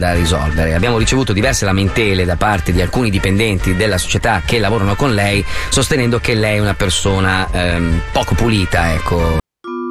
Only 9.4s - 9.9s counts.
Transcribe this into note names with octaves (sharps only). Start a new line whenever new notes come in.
B3 F4 D6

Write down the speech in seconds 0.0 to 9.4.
da risolvere. Abbiamo ricevuto diverse lamentele da parte di alcuni dipendenti della società che lavorano con lei, sostenendo che lei è una persona ehm, poco pulita, ecco,